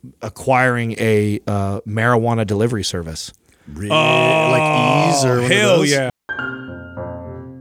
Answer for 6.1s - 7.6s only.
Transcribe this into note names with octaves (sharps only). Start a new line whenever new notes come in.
G6
C3 F6
F2
F2
C3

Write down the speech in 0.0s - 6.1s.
acquiring a uh, marijuana delivery service. Really? like Eaze or oh, one hell yeah.